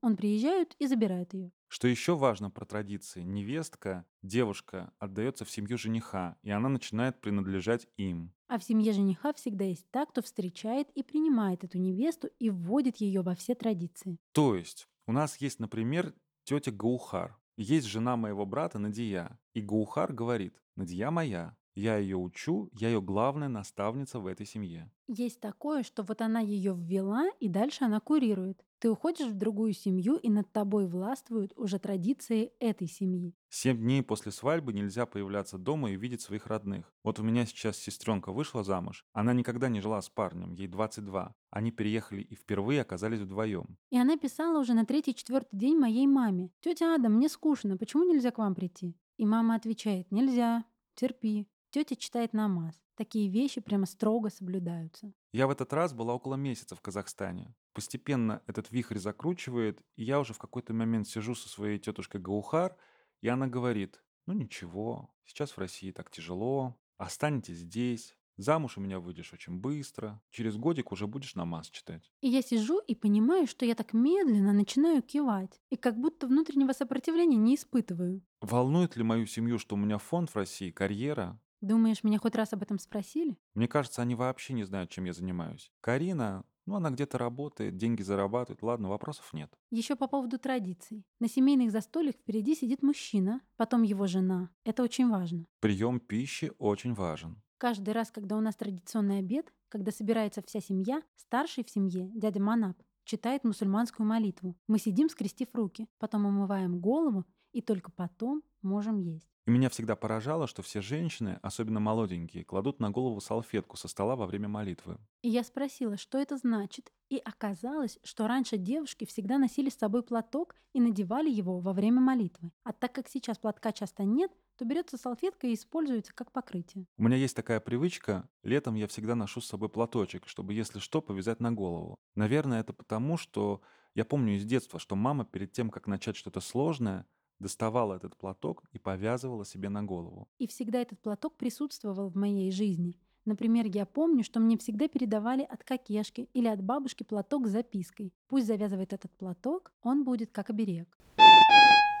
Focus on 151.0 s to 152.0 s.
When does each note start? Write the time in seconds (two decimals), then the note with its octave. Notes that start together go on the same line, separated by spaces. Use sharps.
151.20 A5
151.52 G#5